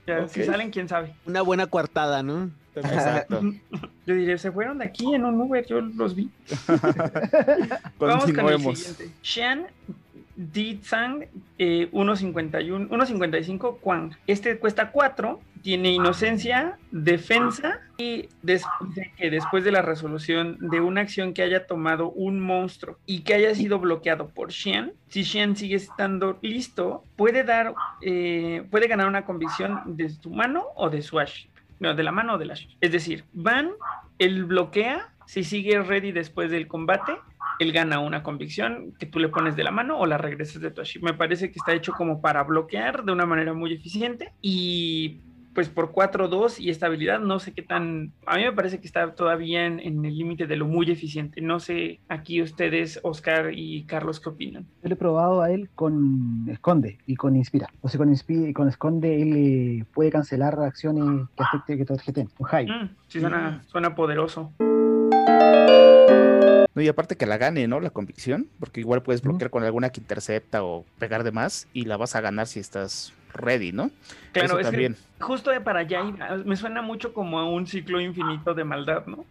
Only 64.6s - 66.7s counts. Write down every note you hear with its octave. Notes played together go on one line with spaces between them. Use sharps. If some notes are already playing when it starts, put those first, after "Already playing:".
Already playing: A#3 D4 A4
G5
A#3 D#4 A4 F5
D#5
D5
C5
A3 C4 G4 D5
D5
D#5